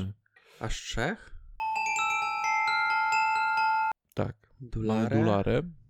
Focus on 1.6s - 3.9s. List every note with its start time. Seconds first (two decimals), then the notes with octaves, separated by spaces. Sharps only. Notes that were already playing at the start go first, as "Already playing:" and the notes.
Already playing: A5
1.76 G#5 E7
1.86 D7
1.96 E6 E7
2.10 D7
2.22 G#5
2.44 A5 C7
2.68 F6
2.90 A5
3.12 A5 E7
3.36 F6
3.57 A5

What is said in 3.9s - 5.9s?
Tak. Dularę? Mamy Dularę,